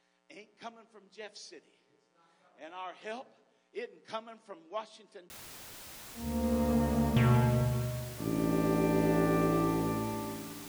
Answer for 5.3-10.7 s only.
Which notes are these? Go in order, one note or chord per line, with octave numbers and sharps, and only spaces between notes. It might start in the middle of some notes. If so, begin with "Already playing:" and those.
D2 A#3
B2
A1 D4 G4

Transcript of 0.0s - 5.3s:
ain't coming from Jeff City. And our help isn't coming from Washington,